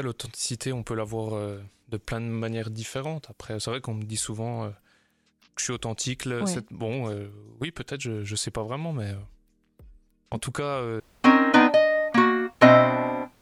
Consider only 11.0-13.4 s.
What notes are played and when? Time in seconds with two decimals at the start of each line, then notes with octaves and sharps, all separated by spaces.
11.24 C4 C#4 D#4 A#4
11.54 B3 C4 D4 D#4 B4
11.74 D#5
12.14 A#3 F#4
12.61 B2 C4 D4 C5 D#5 E5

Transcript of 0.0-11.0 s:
l'authenticité, on peut l'avoir euh, de plein de manières différentes. Après, c'est vrai qu'on me dit souvent euh, que je suis authentique. Ouais. Bon, euh, oui, peut-être, je, je sais pas vraiment, mais en tout cas,